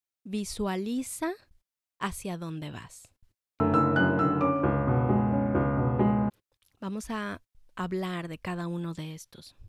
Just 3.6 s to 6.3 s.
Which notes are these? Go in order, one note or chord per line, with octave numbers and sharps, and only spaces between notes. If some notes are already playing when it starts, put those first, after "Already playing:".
Already playing: F#1 F#2 D3 A3 E6
F#1 E6
F#2 F#6
D3 E6
C#4 D6
C#2
B2
G#3
C#4
C#2
B2
G#3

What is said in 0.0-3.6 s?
visualiza hacia dónde vas.